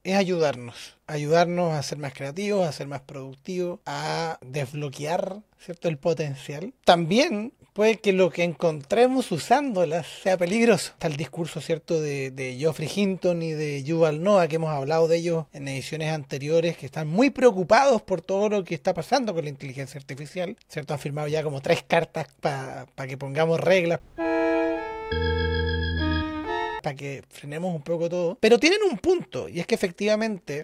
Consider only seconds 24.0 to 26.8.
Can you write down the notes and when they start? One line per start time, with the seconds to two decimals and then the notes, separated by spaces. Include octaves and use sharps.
24.19 E4 A#4 G#5
24.79 A4
25.11 E2 A#4 G#6
25.99 D#4
26.47 F4 A4 A#5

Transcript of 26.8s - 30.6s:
para que frenemos un poco todo. Pero tienen un punto, y es que efectivamente,